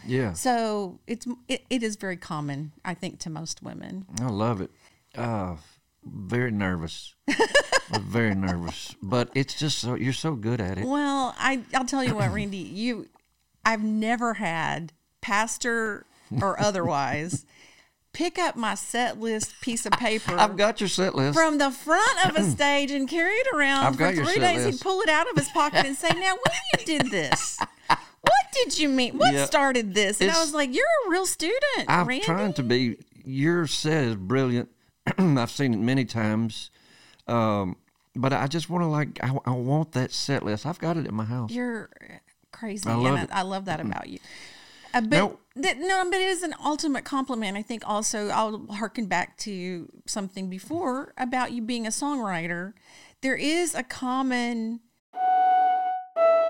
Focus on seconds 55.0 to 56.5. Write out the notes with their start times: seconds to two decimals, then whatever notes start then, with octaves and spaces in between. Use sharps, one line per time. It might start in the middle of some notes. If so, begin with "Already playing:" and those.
55.18 F#5
56.18 E5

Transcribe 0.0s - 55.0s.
Yeah. So it's it, it is very common, I think, to most women. I love it. Uh, very nervous. very nervous. But it's just so you're so good at it. Well, I I'll tell you what, Randy, you I've never had pastor or otherwise pick up my set list piece of paper I've got your set list. from the front of a stage and carry it around I've for three set days. list. He'd pull it out of his pocket and say, "Now, when you did this." What did you mean? What started this? And I was like, "You're a real student, I'm Randy." trying to be. Your set is brilliant. I've seen it many times. Um, but I just want to like. I, I want that set list. I've got it at my house. You're crazy. I love and. I, I love that about you. Uh, but No. that, no, but it is an ultimate compliment. I think also I'll harken back to something before about you being a songwriter. There is a common